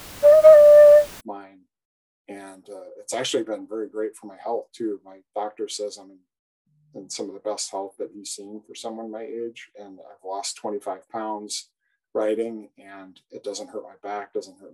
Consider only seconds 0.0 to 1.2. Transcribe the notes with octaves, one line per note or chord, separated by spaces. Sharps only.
D5
D#5
D#5
D5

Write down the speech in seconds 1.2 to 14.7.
mine and uh, it's actually been very great for my health too my doctor says i'm in and some of the best health that he's seen for someone my age. And I've lost 25 pounds riding, and it doesn't hurt my back, doesn't hurt